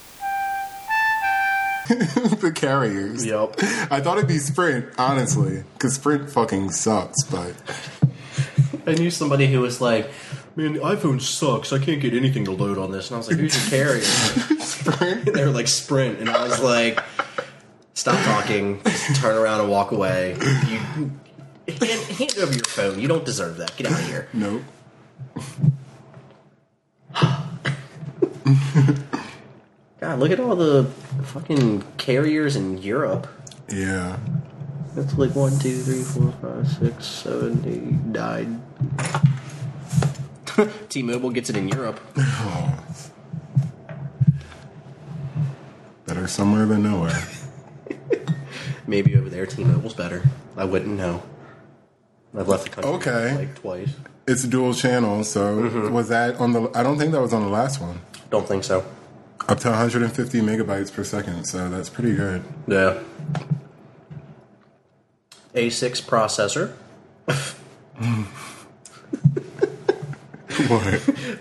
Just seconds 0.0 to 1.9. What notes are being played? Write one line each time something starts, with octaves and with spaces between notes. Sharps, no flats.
G5
A5
G5